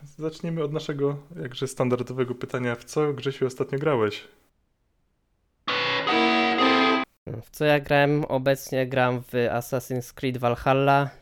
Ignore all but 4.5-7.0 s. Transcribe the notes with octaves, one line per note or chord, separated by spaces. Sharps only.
C#4 B4
A#3 E4 G#4 F#5
C4 E4 G#4 A4